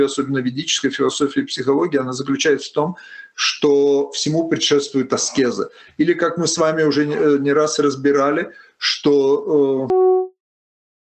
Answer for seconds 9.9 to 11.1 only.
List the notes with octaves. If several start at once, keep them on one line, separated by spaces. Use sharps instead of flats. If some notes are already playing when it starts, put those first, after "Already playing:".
Already playing: F#4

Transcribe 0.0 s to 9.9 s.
особенно ведической философии и психологии, она заключается в том, что всему предшествует аскеза. Или, как мы с вами уже не раз разбирали, что